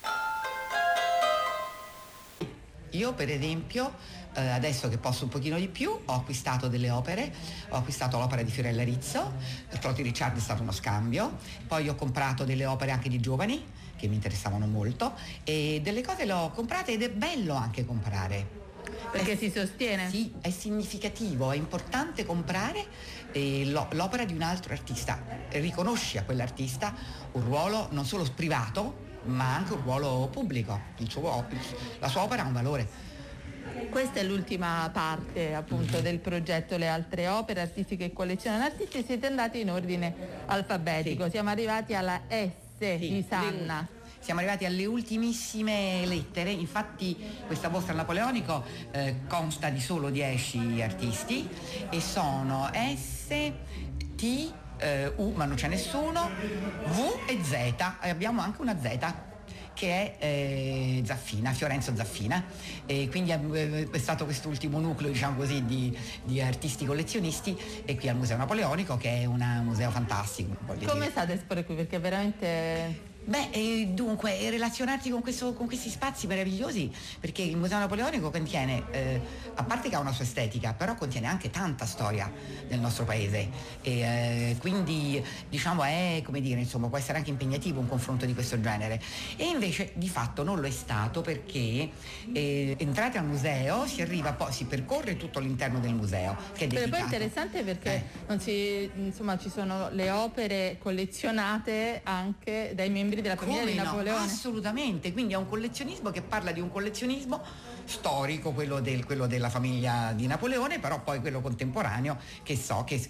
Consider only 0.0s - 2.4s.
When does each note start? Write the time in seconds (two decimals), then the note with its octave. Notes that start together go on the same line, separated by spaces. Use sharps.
0.04 A5 E6 F6
0.44 C5
0.70 C5 F5 G#5
0.96 C5 E5 F5
1.21 C5 D#5 E5
1.46 C6